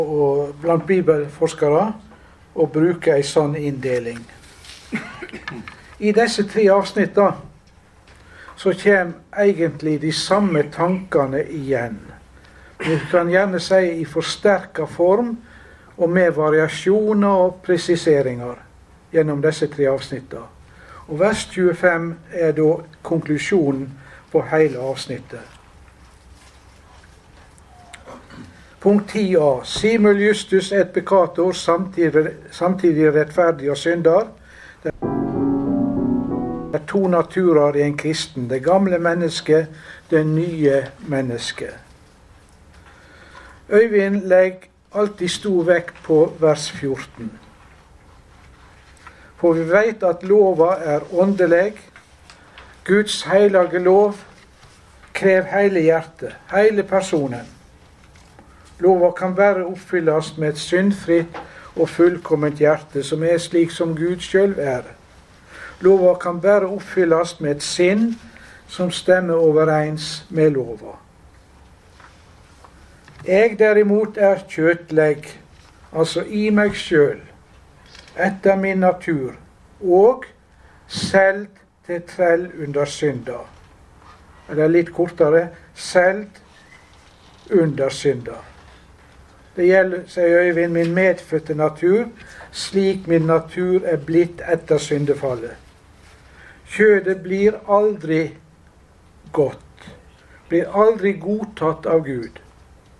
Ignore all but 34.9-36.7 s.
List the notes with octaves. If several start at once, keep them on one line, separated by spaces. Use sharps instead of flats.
C#3 F#3 A#3 E4 G4
C#3 F#3 C#4 G4
B2 G3 A#3 C#4
E2 B2 F#3 C#4
E3 B3 F#4